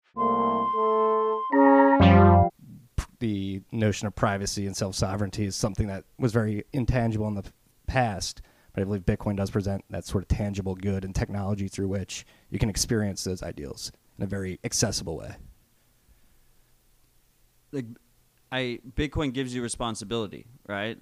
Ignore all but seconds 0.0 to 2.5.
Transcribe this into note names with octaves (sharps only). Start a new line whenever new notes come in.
C2 A3 A#3 C6
A3 A4
C#4 G#4 A#5
F#2 F3 G3 F5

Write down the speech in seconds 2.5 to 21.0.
p- the notion of privacy and self-sovereignty is something that was very intangible in the past but i believe bitcoin does present that sort of tangible good and technology through which you can experience those ideals in a very accessible way like I Bitcoin gives you responsibility, right?